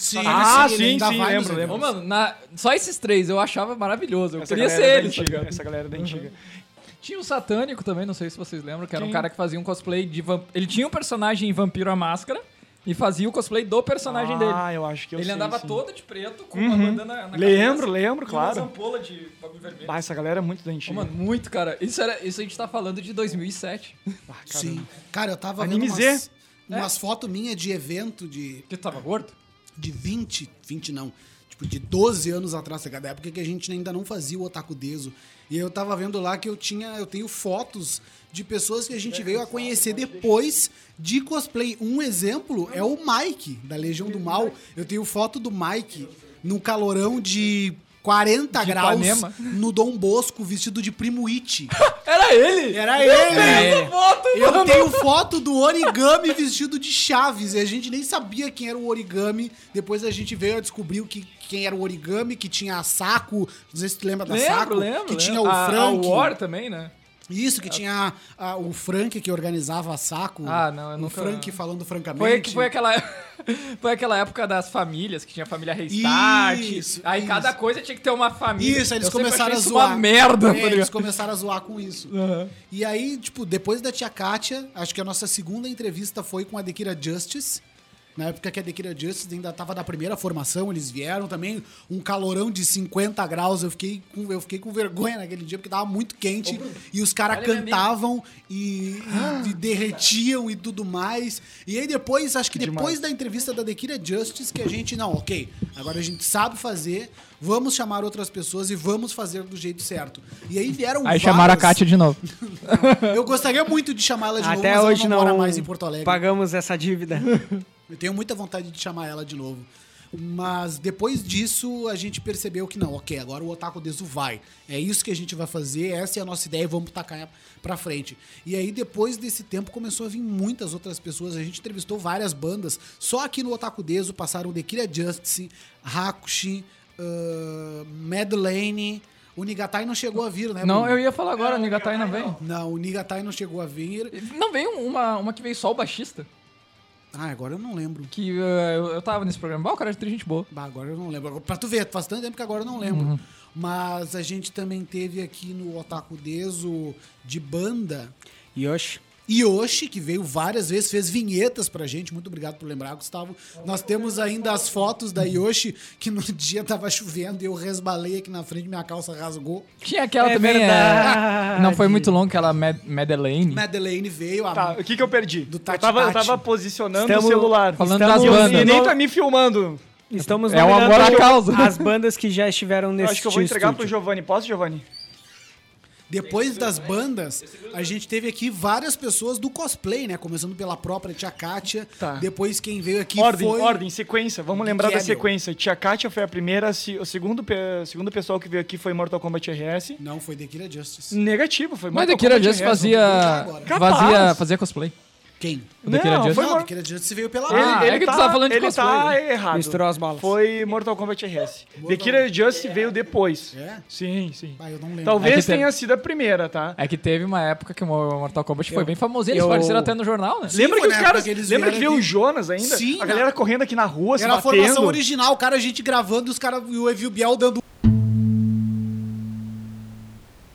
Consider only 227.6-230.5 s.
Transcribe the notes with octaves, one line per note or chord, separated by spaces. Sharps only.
A2 A3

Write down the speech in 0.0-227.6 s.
Sim, Ah, sim, sim, nos lembro, lembro. Ô, mano, na- só esses três eu achava maravilhoso. Eu Essa queria ser da ele, tá antiga? Essa galera da antiga. Tinha o Satânico também, não sei se vocês lembram, que era um cara que fazia um cosplay de vamp... Ele tinha um personagem em Vampiro à Máscara e fazia o cosplay do personagem dele. Ah, eu acho que eu ele sei, andava sim. todo de preto, com uma bandana na Lembro, cabeça lembro, claro. Uma ampola de bagulho vermelho. Bah, essa galera é muito da Ô, antiga. mano, muito, cara. Isso, era, isso a gente tá falando de 2007. Ah, Sim. Cara, eu tava Anime vendo Z. umas, umas fotos minhas de evento de, Que tu tava gordo? de 20, 20 não, tipo de 12 anos atrás, da época que a gente ainda não fazia o Otaku Deso. E eu tava vendo lá que eu tinha, eu tenho fotos de pessoas que a gente veio a conhecer depois de cosplay. Um exemplo é o Mike, da Legião do Mal. Eu tenho foto do Mike num calorão de 40 De graus Ipanema. no Dom Bosco, vestido de Primo It. Era ele! Era ele! Essa foto, Eu mano! tenho foto do origami vestido de Chaves e a gente nem sabia quem era o origami. Depois a gente veio a descobrir que, quem era o origami, que tinha a Saco, não sei se tu lembra da Lembro, Saco, lembro. que lembro. tinha o a, Frank. A War também, né? Isso, que tinha o Frank que organizava Saco. Ah, não, eu o nunca- Frank falando francamente. Foi, que foi, aquela, foi aquela época das famílias, que tinha a família Restart. Isso, aí isso. cada coisa tinha que ter uma família. Isso, eles Eu começaram a zoar. uma merda, É, tá eles começaram a zoar com isso. E aí, tipo, depois da tia Kátia, acho que a nossa segunda entrevista foi com a Dekira Justice. Na época que a Dekira Justice ainda tava da primeira formação, eles vieram também, um calorão de 50 graus. Eu fiquei com, eu fiquei com vergonha naquele dia, porque tava muito quente. e os caras cantavam e, e- e derretiam e tudo mais. E aí depois, acho que depois da entrevista da Dekira Justice, que a gente, não, ok, agora a gente sabe fazer, vamos chamar outras pessoas e vamos fazer do jeito certo. E aí vieram Aí chamaram a várias- Kátia de novo. Eu gostaria muito de chamar ela de novo, Até mas hoje ela não, não mora mais em Porto Alegre. pagamos essa dívida. Eu tenho muita vontade de chamar ela de novo. Mas depois disso, a gente percebeu que não, ok, agora o Otaku Desu vai. É isso que a gente vai fazer, essa é a nossa ideia, vamos tacar pra frente. E aí, depois desse tempo, começou a vir muitas outras pessoas. A gente entrevistou várias bandas. Só aqui no Otaku Desu passaram Dekira Justice, Hakushi, uh, Madeleine. O Nigatai não chegou a vir, né? Não, Bruno? eu ia falar agora, o Nigatai não veio. Não, o Nigatai não chegou a vir. Não veio uma, uma que veio só o baixista. Ah, agora eu não lembro. Que eh, eu, eu tava nesse programa. Bah, o cara é de gente boa. Bah, agora eu não lembro. Pra tu ver, faz tanto tempo que agora eu não lembro. Uhum. Mas a gente também teve aqui no Otaku Deso de banda Yoshi. Yoshi, que veio várias vezes, fez vinhetas pra gente. Muito obrigado por lembrar, Gustavo. Nós temos ainda as fotos da Yoshi, que no dia tava chovendo e eu resbalei aqui na frente, minha calça rasgou. Tinha aquela É também. verdade. É, não foi muito longo, aquela Mad Madeleine. Madeleine veio, a Tá, o que que eu perdi? Do eu, Tati tava, eu Tati. tava posicionando Estamos o celular. falando Estamos- E, eu- das e nem bandas. tá me filmando. Estamos É um amor à causa. as bandas que já estiveram Eu nesse acho que eu vou entregar pro estúdio. Giovanni. Posso, Giovanni? Depois das bandas, a gente teve aqui várias pessoas do cosplay, né? Começando pela própria Tia Kátia. Tá. Depois quem veio aqui ordem, foi... ordem, sequência. Vamos lembrar Que é, da meu? sequência. Tia Kátia foi a primeira, o segundo, pe- segundo pessoal que veio aqui foi Mortal Kombat RS. Não, foi Dekira Justice. Negativo, foi Mas Mortal Akira Kombat Just RS. fazia, agora. Capaz. fazia. Fazia cosplay. Quem? O Não, Just. foi Não, Mor- Justice veio pela... Ele, Ah, ele é que tu tá, tava falando de ele cosplay. tá errado. Misturou as balas. Foi Mortal Kombat RS. The Killer Just veio depois. É? Sim, sim. Ah, eu não lembro. Talvez É que tem- tenha sido a primeira, tá? É que teve uma época que o Mortal Kombat foi bem famosinho. Eles eu- apareceram até no jornal, né? Sim, lembra foi que na os época caras. que eles lembra que vieram veio o aqui. Jonas ainda? Sim, a galera correndo aqui na rua, se Era a batendo. formação original, o cara, a gente gravando e os caras, e o Evil Biel dando